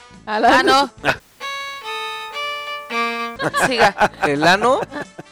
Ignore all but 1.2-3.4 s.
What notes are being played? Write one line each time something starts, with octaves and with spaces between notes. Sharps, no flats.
C#5
A4 D#6
D5
A#3 D6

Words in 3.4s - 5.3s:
Siga. El ano.